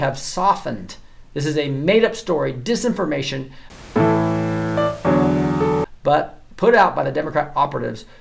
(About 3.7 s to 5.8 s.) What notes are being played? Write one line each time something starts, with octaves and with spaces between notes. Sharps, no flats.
A2 E3 A4
D5
E2 D3 F#3 C#5
A4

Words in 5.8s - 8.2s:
but put out by the Democrat operatives